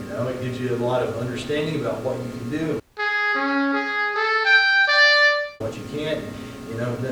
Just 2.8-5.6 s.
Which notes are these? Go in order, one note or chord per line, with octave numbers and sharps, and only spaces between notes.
G#4
C#4
G#4
A4
G5
D5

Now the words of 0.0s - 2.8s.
You know, it gives you a lot of understanding about what you can do and